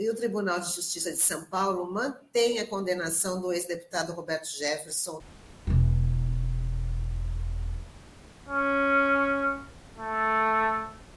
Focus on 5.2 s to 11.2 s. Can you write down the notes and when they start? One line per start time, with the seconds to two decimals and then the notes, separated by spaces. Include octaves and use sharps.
5.67 E1 E3
8.49 C#4
9.96 A3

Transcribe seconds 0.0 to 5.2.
E o Tribunal de Justiça de São Paulo mantém a condenação do ex-deputado Roberto Jefferson